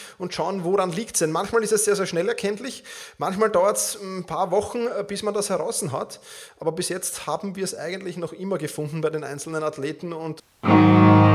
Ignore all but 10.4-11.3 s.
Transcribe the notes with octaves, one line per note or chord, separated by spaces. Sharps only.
G#2 D#3 F#3